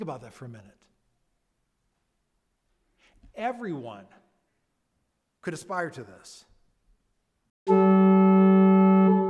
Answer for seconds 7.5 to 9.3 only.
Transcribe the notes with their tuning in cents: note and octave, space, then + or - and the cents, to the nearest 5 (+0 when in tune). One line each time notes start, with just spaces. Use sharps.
G3 -45 A4 -25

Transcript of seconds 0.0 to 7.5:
about that for a minute. Everyone could aspire to this.